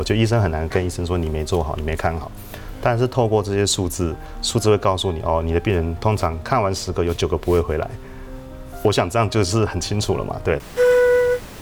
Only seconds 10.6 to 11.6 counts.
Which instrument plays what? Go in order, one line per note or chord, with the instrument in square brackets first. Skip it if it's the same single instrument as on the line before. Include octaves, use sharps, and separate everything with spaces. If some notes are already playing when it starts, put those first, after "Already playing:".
[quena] B4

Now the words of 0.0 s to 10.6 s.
我觉得医生很难跟医生说你没做好，你没看好。但是透过这些数字，数字会告诉你哦，你的病人通常看完十个有九个不会回来。我想这样就是很清楚了嘛，对。